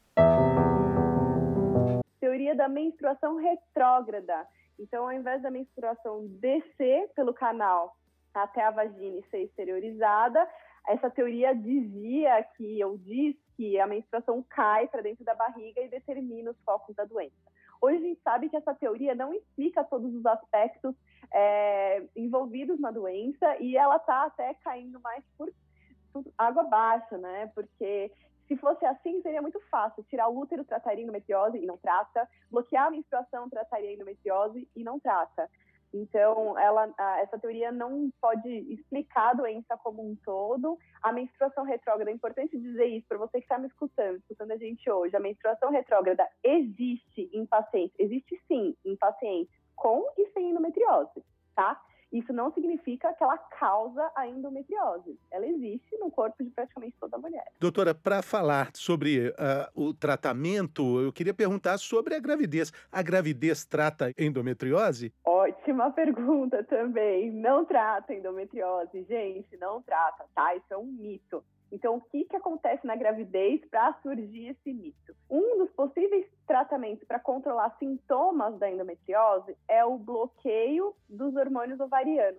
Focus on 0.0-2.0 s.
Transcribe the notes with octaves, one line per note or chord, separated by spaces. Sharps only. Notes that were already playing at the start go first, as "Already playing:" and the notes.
E2 E5
C3
E2
G3
E2
C3
E2
G3
B2